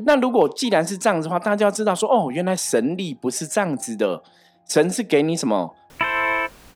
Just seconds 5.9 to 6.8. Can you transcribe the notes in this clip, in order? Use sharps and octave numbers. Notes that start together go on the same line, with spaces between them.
E4 A4 C5